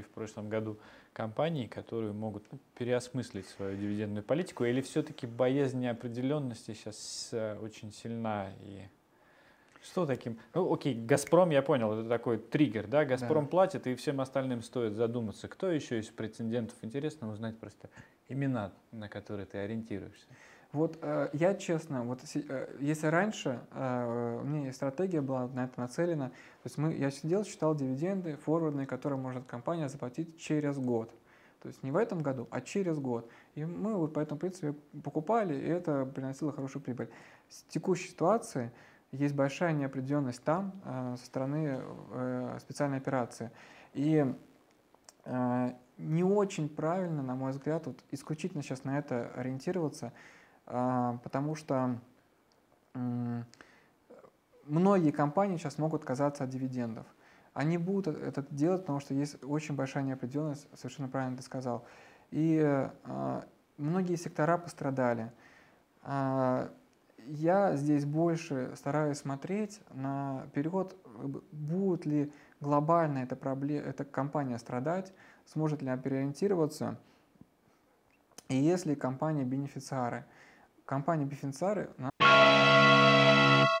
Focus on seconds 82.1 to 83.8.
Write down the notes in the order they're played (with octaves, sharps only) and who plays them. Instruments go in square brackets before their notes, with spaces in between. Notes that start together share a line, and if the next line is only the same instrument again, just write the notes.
[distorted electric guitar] C#2 [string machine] E5 [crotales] C#6 F6